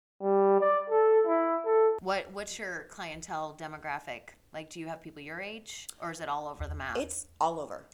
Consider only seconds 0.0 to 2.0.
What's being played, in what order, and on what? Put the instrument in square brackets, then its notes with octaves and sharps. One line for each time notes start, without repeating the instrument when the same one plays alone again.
[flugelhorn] G3
D5
A4
E4
A4